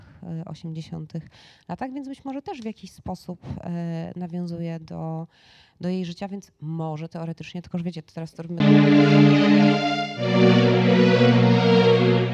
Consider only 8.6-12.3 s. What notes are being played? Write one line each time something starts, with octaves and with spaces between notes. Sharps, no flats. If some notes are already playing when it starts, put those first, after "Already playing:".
Already playing: D3 G#3 D4
F5
D#5
F5
B2 F#3 A#3 D5
B4
A#4